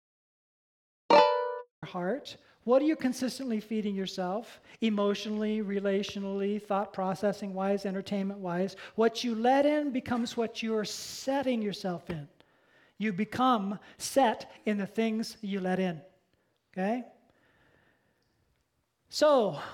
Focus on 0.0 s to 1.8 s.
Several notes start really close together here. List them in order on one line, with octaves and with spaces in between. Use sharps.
A#4 D5 A5 B4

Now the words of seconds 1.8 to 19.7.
heart? What are you consistently feeding yourself, emotionally, relationally, thought processing wise, entertainment wise? What you let in becomes what you're setting yourself in. You become set in the things you let in. Okay? So,